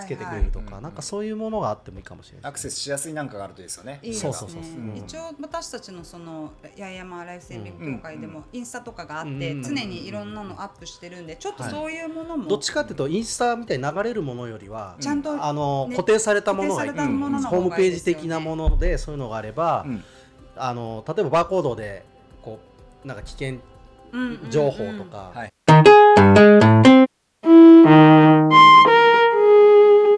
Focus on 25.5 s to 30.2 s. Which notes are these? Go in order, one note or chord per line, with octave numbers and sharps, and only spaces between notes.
D#3
G#4
G2
G#3
A2
C4
E4
D#3
C6
A#4
G#4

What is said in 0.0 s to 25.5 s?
はいつけてくれるとかなんかそういうものがあってもいいかもしれないアクセスしやすいなんかがあるといいですよね。いいですね。そうそうそうそう。うん。一応私たちのその八重山ライフセービング協会でうんもインスタとかがあって、うん常にいろんなのアップしてるんでちょっとそういうものも、どっちかっていうとインスタみたいに流れるものよりは、ちゃんとあのね固定されたものが固定されたもののホーム方がいいですよね。ページ的なものでそういうのがあれば、うん。あの例えばバーコードでこうなんか危険情報とか